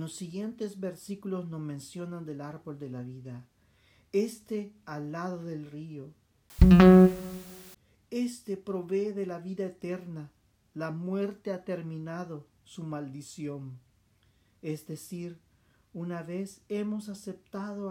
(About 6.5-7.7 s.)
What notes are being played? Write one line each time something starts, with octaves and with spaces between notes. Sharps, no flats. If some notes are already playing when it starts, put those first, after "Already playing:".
F#3
F3
F#3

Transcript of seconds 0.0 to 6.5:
los siguientes versículos nos mencionan del árbol de la vida. Este al lado del río,